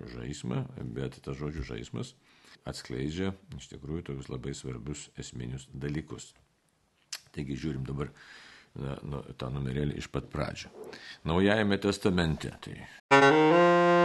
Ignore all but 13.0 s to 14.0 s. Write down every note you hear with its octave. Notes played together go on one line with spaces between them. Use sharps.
C#3
C#3
D#3
F3